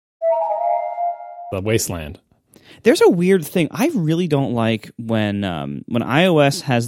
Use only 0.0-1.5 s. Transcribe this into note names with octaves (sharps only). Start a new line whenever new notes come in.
E5
A#5
G#5
D#5
F5